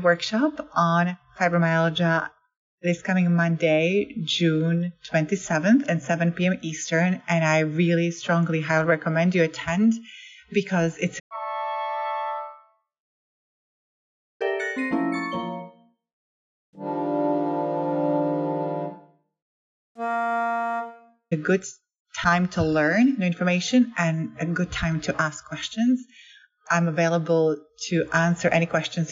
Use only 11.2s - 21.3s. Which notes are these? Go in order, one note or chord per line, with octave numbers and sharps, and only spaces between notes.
D5 E5 A5 C#6
G4 A4 A#4 D5 E5 G5
F#6 A6 A#6 C#7
C4 A#6 C7 D#7
F3 A3 A#3 C#4 E4 A#4
C#6 A6 C#7
F3 A#3 C#5 G7
D#3 F3 G3 D4
A#3